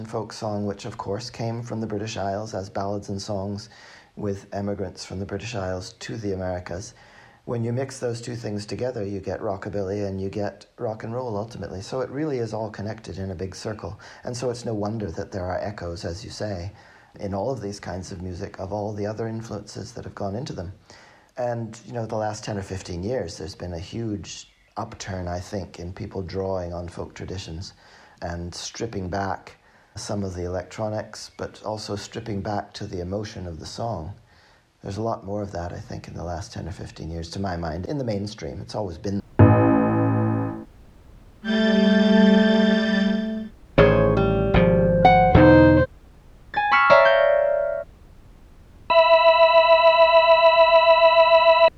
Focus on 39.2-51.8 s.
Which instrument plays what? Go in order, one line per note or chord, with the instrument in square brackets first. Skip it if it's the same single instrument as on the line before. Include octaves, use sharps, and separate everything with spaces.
[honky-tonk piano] A1
[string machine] G3 G6 A6 [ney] A3
[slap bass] A1 A2 D#3 [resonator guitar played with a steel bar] G#4 C5 C#5
[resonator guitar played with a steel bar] G3
[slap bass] G#1 B2 F3 [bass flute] C5
[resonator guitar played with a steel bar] F#5
[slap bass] E2 B2 D3 [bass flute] D#4 [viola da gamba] C5
[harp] G#5 A6
B5 C#6 E6 F6 C#7
C#5 D5 E5 F5 A#5
G6
[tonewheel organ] E5 B5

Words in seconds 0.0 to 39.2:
folk song, which of course came from the British Isles as ballads and songs with emigrants from the British Isles to the Americas. when you mix those two things together, you get rockabilly and you get rock and roll ultimately. So it really is all connected in a big circle. And so it's no wonder that there are echoes, as you say, in all of these kinds of music of all the other influences that have gone into them. And, you know, the last 10 or 15 years, there's been a huge upturn, I think, in people drawing on folk traditions and stripping back some of the electronics, but also stripping back to the emotion of the song there's a lot more of that, I think, in the last 10 or 15 years, to my mind, in the mainstream. It's always been